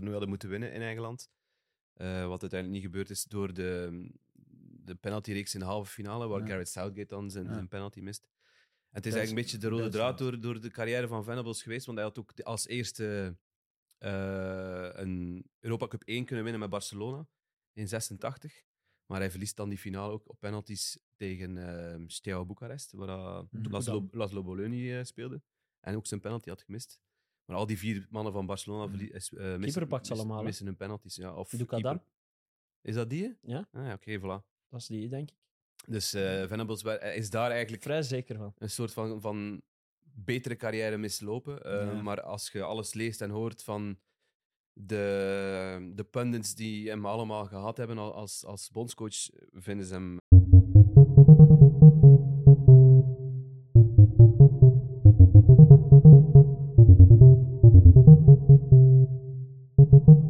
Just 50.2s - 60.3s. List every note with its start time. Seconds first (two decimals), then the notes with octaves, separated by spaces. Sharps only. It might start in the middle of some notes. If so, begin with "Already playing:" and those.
50.32 F#2
50.53 F#2
50.75 G#2
50.96 C#3
51.17 C#3
51.28 D#3
51.39 D#3
51.50 D#3
51.61 C#3
51.82 D#3
52.03 C#3
52.47 C#3
52.68 C3
53.75 A#2
53.98 G#2
54.19 A#2
54.40 C#3
54.62 C3
55.05 G#2
55.19 F#2
55.34 G#2
55.49 C3
55.58 D#3
55.70 C#3
55.92 C#3
56.05 D#3
56.13 C#3
56.35 C#3
56.78 A#2
56.88 F#2
56.99 F#2
57.10 A#2
57.21 C3
57.63 A#2
57.74 F#2
57.85 F2
57.96 C3
58.07 D#3
58.28 C#3
58.49 C#3
58.72 C3
59.78 C#3
59.93 C#3
60.08 D#3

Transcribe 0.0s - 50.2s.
er nu hadden moeten winnen in Engeland. Eh, wat uiteindelijk niet gebeurd is door de, de penaltyreeks in de halve finale, waar Ja. Gareth Southgate dan zijn, Ja. zijn penalty mist. En het is eigenlijk is- een beetje de rode is draad door, door de carrière van Venables geweest, want hij had ook als eerste een Europa Cup 1 kunnen winnen met Barcelona in 86. Maar hij verliest dan die finale ook op penalties tegen uh, Steaua Boekarest, waar uh, Mhm. Laszlo, Laszlo Bologna eh, speelde. En ook zijn penalty had gemist. Maar al die vier mannen van Barcelona Mhm. verlie- is, eh, missen, allemaal, hun penalties. Ja, of. Is dat die? Ja. Ah, ja, oké, voilà. Dat is die, denk ik. Dus eh Venables is daar eigenlijk Vrij zeker van. een soort van, van betere carrière mislopen. Eh, Ja. Maar als je alles leest en hoort van de, de pundits die hem allemaal gehad hebben al- als, als bondscoach, vinden ze hem,